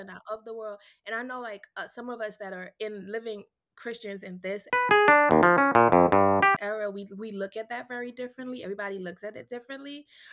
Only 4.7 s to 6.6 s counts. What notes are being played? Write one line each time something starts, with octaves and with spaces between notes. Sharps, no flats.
B4
G#4
D4
D#2
F3
C#4
A#2
F2
G2
G4